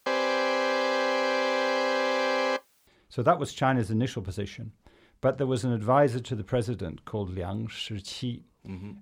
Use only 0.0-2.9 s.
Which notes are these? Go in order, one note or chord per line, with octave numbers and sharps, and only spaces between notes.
C4 G4 B4 C5 D5 G#5